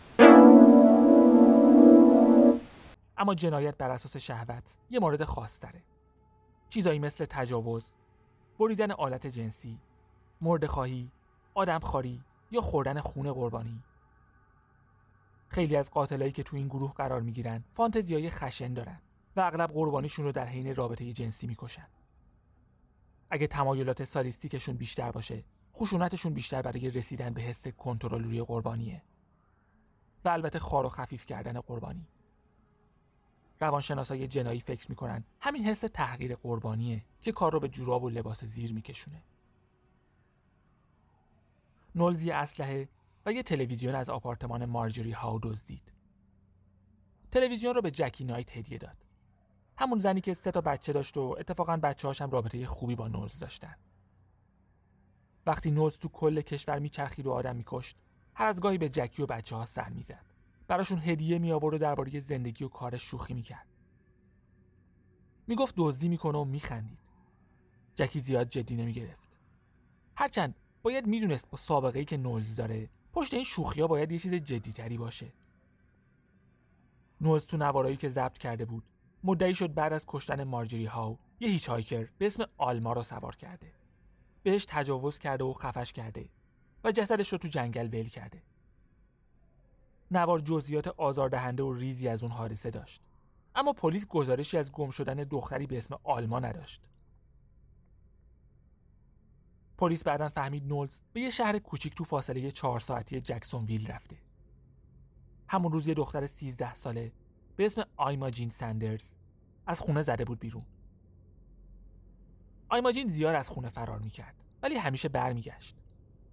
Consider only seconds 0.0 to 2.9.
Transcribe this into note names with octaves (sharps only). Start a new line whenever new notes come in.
A#3 B3 C#4 D4 E4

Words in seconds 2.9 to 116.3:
اما جنایت بر اساس شهوت یه مورد خاص داره چیزایی مثل تجاوز بریدن آلت جنسی مردخواهی آدمخواری یا خوردن خون قربانی. خیلی از قاتلایی که تو این گروه قرار می‌گیرن فانتزیای خشن دارن. و اغلب قربانیشون رو در حین رابطه جنسی می‌کشن. اگه تمایلات سالیستیکشون بیشتر باشه خشونتشون بیشتر برای رسیدن به حس کنترل روی قربانیه. و البته خار و خفیف کردن قربانی. روانشناسای جنایی فکر می‌کنن همین حس تحقیر قربانیه که کار رو به جوراب و لباس زیر میکشونه. نولزی اسلحه و یه تلویزیون از آپارتمان مارجری هاو دزدید تلویزیون رو به جکی نایت هدیه داد. همون زنی که سه تا بچه داشت و اتفاقا بچه هاشم رابطه خوبی با نولز داشتن. وقتی نولز تو کل کشور میچرخید و آدم میکشت هر از گاهی به جکی و بچه ها سر می‌زد. براشون هدیه می آورد و درباره زندگی و کارش شوخی می‌کرد. می‌گفت دزدی می‌کنه و میخندید. جکی زیاد جدی نمی‌گرفت. هرچند باید می‌دونست با سابقه ای که نولز داره پشت این شوخی باید یه چیز جدی تری باشه. نولز تو نوارایی که ضبط کرده بود مدعی شد بعد از کشتن مارجری هاو یه هیچ هایکر به اسم آلما رو سوار کرده. بهش تجاوز کرده و خفش کرده و جسدش رو تو جنگل ول کرده. نوار جزئیات آزاردهنده و ریزی از اون حادثه داشت. اما پلیس گزارشی از گم شدن دختری به اسم آلما نداشت. پلیس بعدا فهمید نولز به یه شهر کوچیک تو فاصله چهار ساعتی جکسون ویل رفته. همون روز یه دختر 13 ساله به اسم آیما جین سندرز از خونه زده بود بیرون. آیما جین زیاد از خونه فرار می‌کرد ولی همیشه برمیگشت.